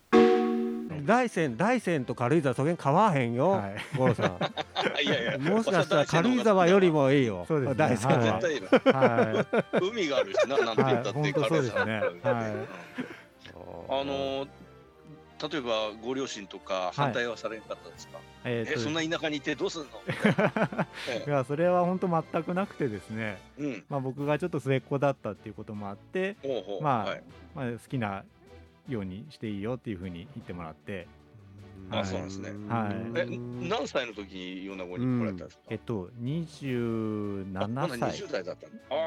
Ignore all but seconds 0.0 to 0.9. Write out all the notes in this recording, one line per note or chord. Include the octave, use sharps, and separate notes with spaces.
A#3 D#4 F#4 A#4 F#5